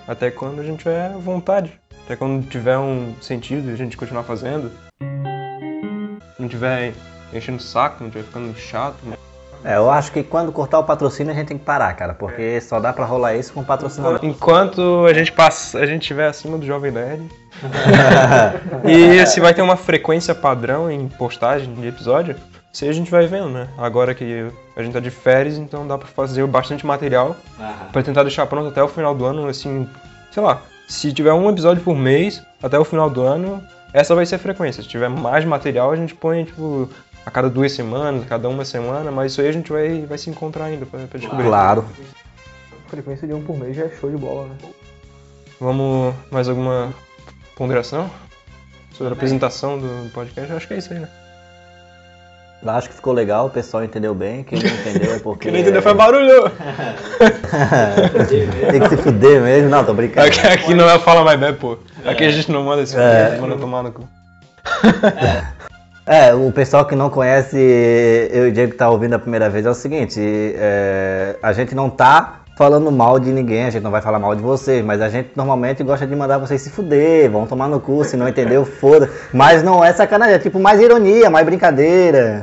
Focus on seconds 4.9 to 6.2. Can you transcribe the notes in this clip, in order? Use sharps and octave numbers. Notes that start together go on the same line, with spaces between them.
C#3
G4
D#4
G#3